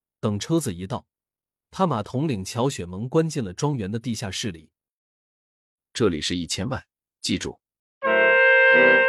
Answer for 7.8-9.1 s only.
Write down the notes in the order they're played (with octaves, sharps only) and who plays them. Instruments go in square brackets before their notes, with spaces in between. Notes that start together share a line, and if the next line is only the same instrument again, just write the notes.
[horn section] A2 F#3 A3 A#4 C5
C3 E3 G3 B3